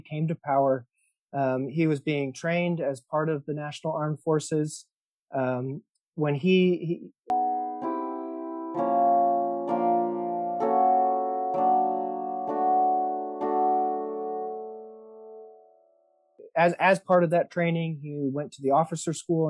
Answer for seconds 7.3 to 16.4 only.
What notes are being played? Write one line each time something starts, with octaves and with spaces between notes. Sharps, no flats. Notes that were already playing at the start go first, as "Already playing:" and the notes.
Already playing: B3 D#4 G#4
C4 E4 G4
F3 A#3 C#4
F3 A#3 D4
A#3 C#4 F#4 A4
F#3 A#3 D4
A3 D4 F#4
A3 D4 F#4 A4